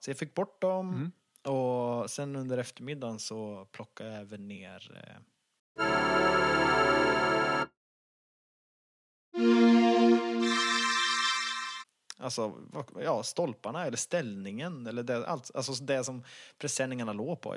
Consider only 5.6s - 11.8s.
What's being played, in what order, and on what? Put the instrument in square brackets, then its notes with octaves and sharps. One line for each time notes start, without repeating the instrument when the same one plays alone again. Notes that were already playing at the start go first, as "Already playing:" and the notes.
[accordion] D2 C3 F#3 E4 A4 F6
[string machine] A#3 F4
C6 D6 E6 G6 A6 A#6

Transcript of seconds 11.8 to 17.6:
Alltså, ja, stolparna eller ställningen eller det, allt, alltså det som presenningarna låg på.